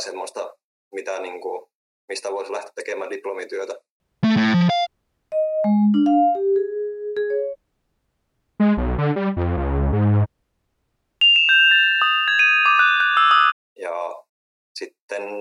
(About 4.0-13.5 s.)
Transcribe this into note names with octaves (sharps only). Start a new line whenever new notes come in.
A3
A2
F3
F5
D#5
G#3
D4
F5
G4
G#4
G#4
C#5
G#3
B1
D3
G3
F2
C#2
G#2
F7
E7
G6
A6
D#6
G#6
D#7
D6
F#6
F#6
E6
D#6